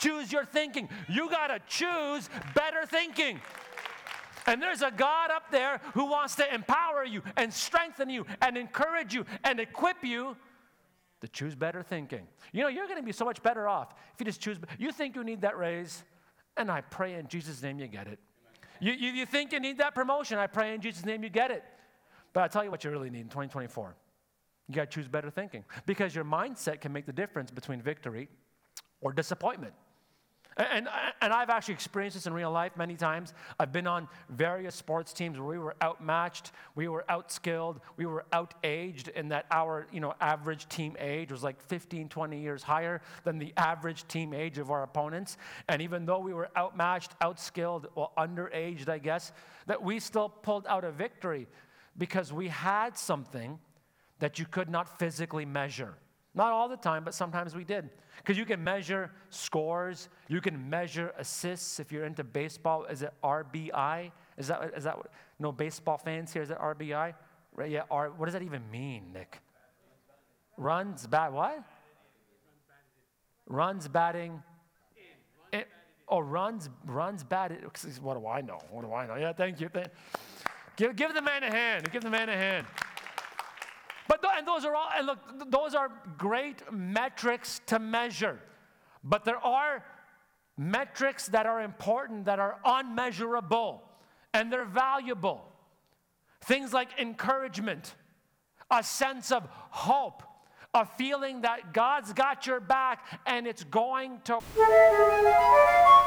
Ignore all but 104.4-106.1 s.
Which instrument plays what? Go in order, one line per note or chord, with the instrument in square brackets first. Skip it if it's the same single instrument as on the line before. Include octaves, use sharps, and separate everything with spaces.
[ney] A4
E5
G#4
G#5
F5
B5
D5
F5
C#6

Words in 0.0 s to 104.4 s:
choose your thinking. You got to choose better thinking. And there's a God up there who wants to empower you and strengthen you and encourage you and equip you to choose better thinking. You know, you're going to be so much better off if you just choose. You think you need that raise, and I pray in Jesus' name you get it. You, you, you think you need that promotion, I pray in Jesus' name you get it. But I'll tell you what you really need in 2024. You got to choose better thinking because your mindset can make the difference between victory or disappointment. And, and I've actually experienced this in real life many times. I've been on various sports teams where we were outmatched, we were outskilled, we were outaged, in that our you know, average team age was like 15, 20 years higher than the average team age of our opponents. And even though we were outmatched, outskilled, well, underaged, I guess, that we still pulled out a victory because we had something that you could not physically measure. Not all the time, but sometimes we did. Because you can measure scores, you can measure assists. If you're into baseball, is it RBI? Is that, is that no baseball fans here? Is it RBI? Right, yeah, R, what does that even mean, Nick? Runs, bat, what? Runs, batting. in. oh, runs, runs, batted. What do I know? What do I know? Yeah, thank you. Thank, give, give the man a hand. Give the man a hand. But th- and those are all and look, th- those are great metrics to measure. But there are metrics that are important that are unmeasurable and they're valuable. Things like encouragement, a sense of hope, a feeling that God's got your back and it's going to